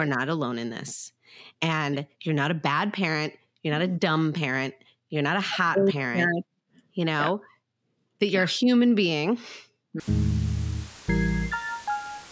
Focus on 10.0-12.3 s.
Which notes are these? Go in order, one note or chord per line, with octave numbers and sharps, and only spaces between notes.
D#2 A2 D#3 G#3
A1 E3 G3 A#4 G#6 C7
A#5 F6 A6
G#5 F6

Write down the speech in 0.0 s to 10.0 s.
are not alone in this. And you're not a bad parent. You're not a dumb parent. You're not a hot parent. You know, yeah. that you're a human being mm-hmm.